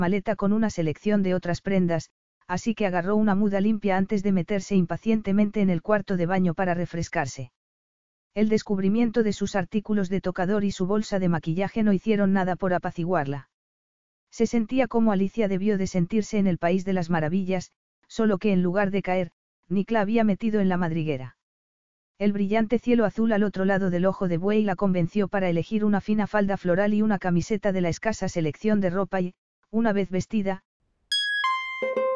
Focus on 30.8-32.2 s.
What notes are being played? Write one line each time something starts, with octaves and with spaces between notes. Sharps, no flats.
G#6
C6
C5
C5